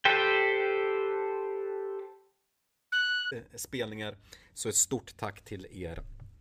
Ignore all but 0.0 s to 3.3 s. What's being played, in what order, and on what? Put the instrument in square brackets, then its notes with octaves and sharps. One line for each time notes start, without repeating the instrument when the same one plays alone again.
[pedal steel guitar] G4 A4 B4 C5 G5
[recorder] F#6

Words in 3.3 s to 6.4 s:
spelningar. Så ett stort tack till er